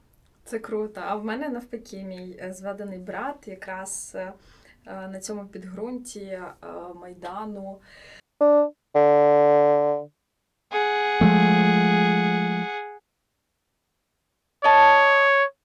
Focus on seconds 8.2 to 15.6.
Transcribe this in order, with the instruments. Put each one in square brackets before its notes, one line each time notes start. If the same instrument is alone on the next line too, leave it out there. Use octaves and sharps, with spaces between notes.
[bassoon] D4
D3
[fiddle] G#4 F#5
[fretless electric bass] F3 G#3 A3
[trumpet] C#5 [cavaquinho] D#5 A5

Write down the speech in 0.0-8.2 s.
Це круто. А в мене навпаки, мій е, зведений брат якраз е, на цьому підґрунті Майдану